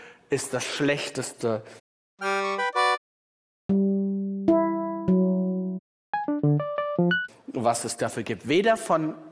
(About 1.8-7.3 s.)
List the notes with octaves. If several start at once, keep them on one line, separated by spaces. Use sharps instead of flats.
G3 G5 F6
C#6
B4 G5 B5
F#4 B4 D5
G3
E4
F#3
G#5
D4
D3
D5
D5
F3
F#6